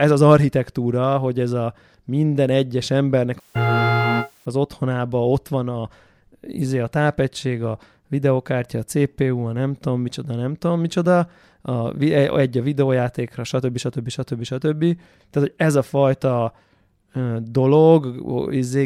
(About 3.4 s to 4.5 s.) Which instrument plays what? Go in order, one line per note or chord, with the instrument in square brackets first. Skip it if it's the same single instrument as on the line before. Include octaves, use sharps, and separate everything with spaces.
[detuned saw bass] A#2 [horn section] G#4 F5